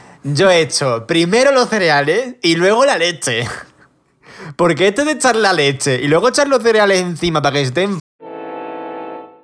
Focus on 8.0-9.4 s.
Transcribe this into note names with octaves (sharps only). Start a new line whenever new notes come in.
D#2 G#2 C3 E3 C#4 A4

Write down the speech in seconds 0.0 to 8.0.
yo he hecho primero los cereales y luego la leche. Porque esto de echar la leche y luego echar los cereales encima para que estén